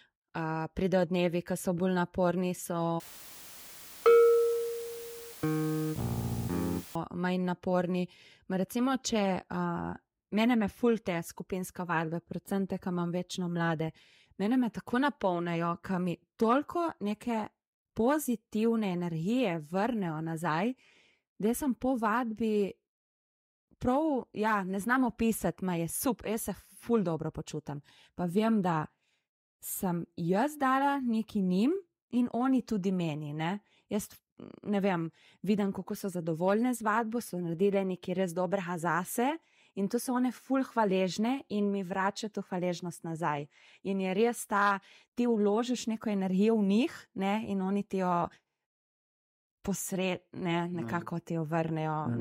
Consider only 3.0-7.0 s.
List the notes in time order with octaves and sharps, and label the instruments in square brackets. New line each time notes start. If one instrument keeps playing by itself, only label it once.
[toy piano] A#4
[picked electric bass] D#3
F1 A#1
F2 G#2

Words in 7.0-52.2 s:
manj naporni. Ma recimo, če uh, mene me fulte skupinska vadbe, predvsem te, ki imam večno mlade, mene me tako napolnijo, ki mi toliko neke pozitivne energije vrnejo nazaj, da sem po vadbi prav, ja, ne znam opisati, ma je super, jaz se ful dobro počutim. Pa vem, da sem jaz dala neki njim in oni tudi meni. Ne? Jaz ne vem, vidim, kako so zadovoljne z vadbo, so naredile nekaj res dobrega zase. In to so one ful hvaležne in mi vračajo to hvaležnost nazaj. In je res ta, ti vložiš neko energijo v njih, ne, in oni ti jo posredne, nekako ti jo vrnejo Mm.